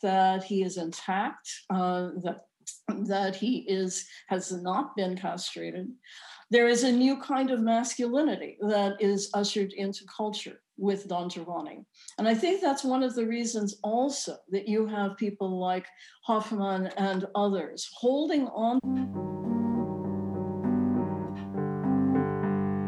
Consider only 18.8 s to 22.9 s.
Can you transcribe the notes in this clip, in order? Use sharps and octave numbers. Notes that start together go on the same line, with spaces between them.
G2 C4
D#3 F#3
G2 A#3
D#3 F#3
G2
D#3 F#3
G2 B3
D#3 F#3
G2
D3 G3
G2 C4
D3 G3
G2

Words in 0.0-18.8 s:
that he is intact, uh, that that he is has not been castrated. There is a new kind of masculinity that is ushered into culture with Don Giovanni. And I think that's one of the reasons also that you have people like Hoffmann and others holding on